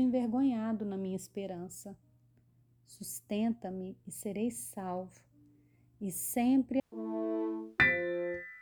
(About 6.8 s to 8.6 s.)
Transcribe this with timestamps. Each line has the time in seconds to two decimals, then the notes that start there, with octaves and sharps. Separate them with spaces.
6.93 A3 E4
7.80 F3 F4 C5 A6 B6 D7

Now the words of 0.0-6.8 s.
envergonhado na minha esperança. Sustenta-me e serei salvo, e sempre